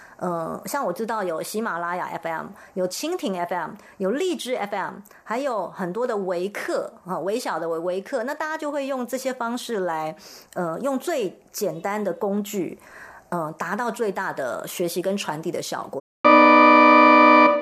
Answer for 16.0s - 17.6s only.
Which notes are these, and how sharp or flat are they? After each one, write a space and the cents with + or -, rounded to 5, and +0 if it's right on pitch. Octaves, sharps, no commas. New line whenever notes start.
B3 +0 D#4 -20 D5 +0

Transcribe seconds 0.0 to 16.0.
呃，像我知道有喜马拉雅 FM，有蜻蜓 FM，有荔枝 FM，还有很多的微课啊，微小的微微课，那大家就会用这些方式来，呃，用最简单的工具，呃，达到最大的学习跟传递的效果。